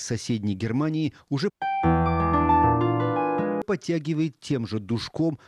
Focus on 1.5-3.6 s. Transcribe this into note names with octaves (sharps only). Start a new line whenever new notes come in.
G5
E2
D6
G#3
D4
A5
A#2
F4
B4
G#5
G#3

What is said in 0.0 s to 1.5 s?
соседней Германии уже